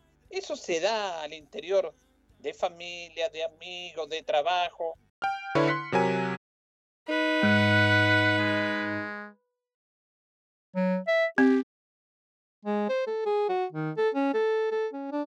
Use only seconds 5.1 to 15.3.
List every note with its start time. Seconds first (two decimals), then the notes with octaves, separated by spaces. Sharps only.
5.22 G5 F6
5.55 D3 E4 B4 C#5
5.67 C6 F#6 B6 C#7
5.92 C3 F#3 A#4 G#5
7.09 D#4 B4
7.43 G#2 F#5
8.38 G#3
10.76 F#3
11.08 E5
11.38 C4 G4
12.65 G#3
12.89 C5
13.07 A4
13.26 G#4
13.49 F#4
13.72 D#3
13.97 A4
14.15 C#4
14.34 A4
14.72 A4
14.93 C#4
15.12 D4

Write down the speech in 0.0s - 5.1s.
Eso se da al interior de familia, de amigos, de trabajo,